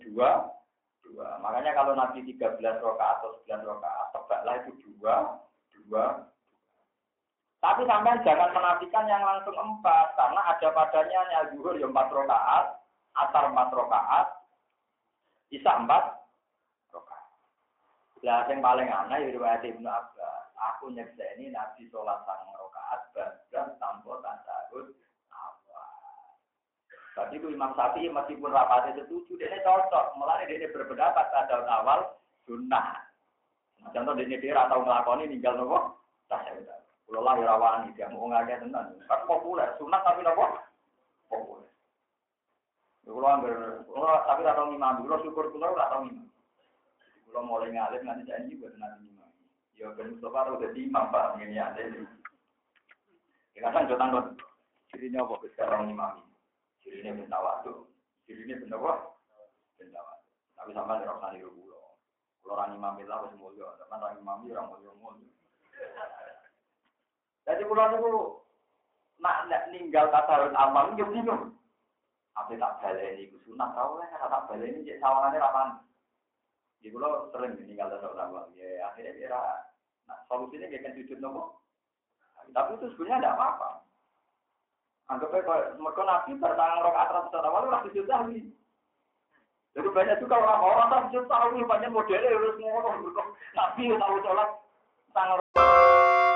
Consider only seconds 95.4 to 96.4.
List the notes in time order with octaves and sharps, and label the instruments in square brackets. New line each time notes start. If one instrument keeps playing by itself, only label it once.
[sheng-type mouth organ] F#4 F5 [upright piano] C5 D6 E6